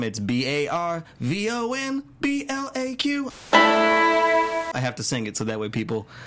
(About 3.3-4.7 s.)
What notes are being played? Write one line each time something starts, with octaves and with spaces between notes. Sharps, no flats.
A3 D4 E4 B5